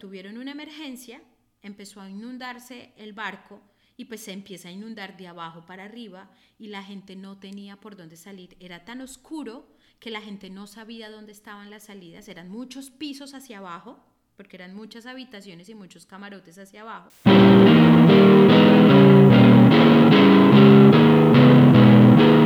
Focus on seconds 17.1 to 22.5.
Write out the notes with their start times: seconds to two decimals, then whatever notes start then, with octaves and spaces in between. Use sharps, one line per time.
17.26 A#2 G3 C#4 E4 G4
17.66 E3 A#3 D#4
18.07 D#3 G3 A#3
18.48 E3 G#3 B3 D#4
18.89 C#3 G3 C#4
19.29 B2 G3 A#3 C#4
19.71 D#3 A#3 C#4 E4 G#4
20.11 G3 C#4 E4 G#4
20.52 C#3 G#3 C#4 G4
20.93 D#3 A#3 D#4 G#4
21.34 C#3 E3 G#3 B3
21.74 B2 G#3 B3 D#4
22.15 D#3 A#3 D#4 G#4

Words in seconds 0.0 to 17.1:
Tuvieron una emergencia, empezó a inundarse el barco y pues se empieza a inundar de abajo para arriba y la gente no tenía por dónde salir. Era tan oscuro que la gente no sabía dónde estaban las salidas, eran muchos pisos hacia abajo, porque eran muchas habitaciones y muchos camarotes hacia abajo.